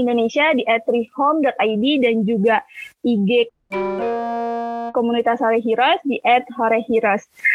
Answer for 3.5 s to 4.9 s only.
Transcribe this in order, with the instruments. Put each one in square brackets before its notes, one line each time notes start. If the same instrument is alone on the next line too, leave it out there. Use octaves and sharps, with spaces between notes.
[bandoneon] G3 [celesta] F#4 B5 D7
[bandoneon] A#3 [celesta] A#4 C5 C#5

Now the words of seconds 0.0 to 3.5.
Indonesia di @trihome.id dan juga IG